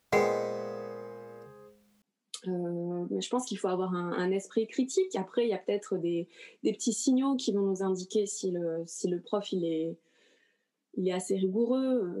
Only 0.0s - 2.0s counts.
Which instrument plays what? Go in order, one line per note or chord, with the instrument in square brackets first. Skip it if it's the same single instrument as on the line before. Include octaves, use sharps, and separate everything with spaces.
[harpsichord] A#2 B3 [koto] G#3 [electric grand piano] G#4 C5 [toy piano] F#5 G5